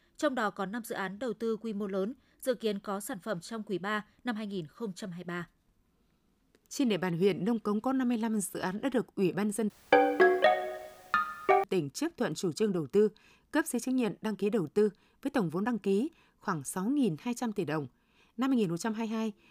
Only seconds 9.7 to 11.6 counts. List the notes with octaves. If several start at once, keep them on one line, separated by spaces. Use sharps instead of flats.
D4 G#4 B4 C#5 G5 G6
F#4 A4 F5 G#6
C#5 D#5 F#5
D#6 F6 A6
G4 D#5 F#5 G5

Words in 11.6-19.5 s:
tỉnh chấp thuận chủ trương đầu tư, cấp giấy chứng nhận đăng ký đầu tư với tổng vốn đăng ký khoảng 6.200 tỷ đồng. Năm 2022,